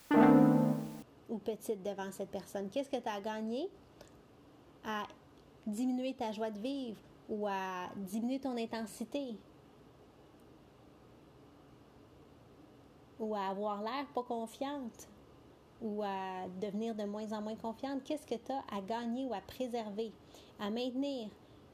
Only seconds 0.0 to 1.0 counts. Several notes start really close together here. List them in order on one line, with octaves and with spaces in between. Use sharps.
D4 D#3 A3 B3 C4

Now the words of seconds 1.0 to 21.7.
ou petite devant cette personne? Qu'est-ce que tu as à gagner à diminuer ta joie de vivre ou à diminuer ton intensité? Ou à avoir l'air pas confiante ou à devenir de moins en moins confiante, qu'est-ce que tu as à gagner ou à préserver, à maintenir